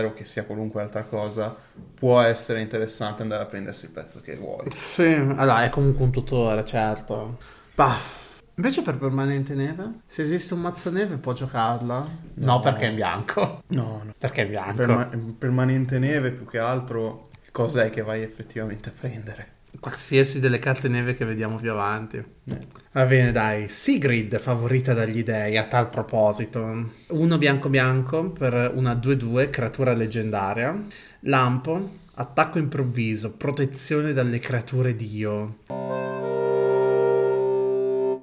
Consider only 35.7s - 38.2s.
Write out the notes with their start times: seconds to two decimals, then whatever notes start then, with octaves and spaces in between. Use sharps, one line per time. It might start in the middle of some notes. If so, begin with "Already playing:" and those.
Already playing: C3 G3
35.89 C5
36.22 A#4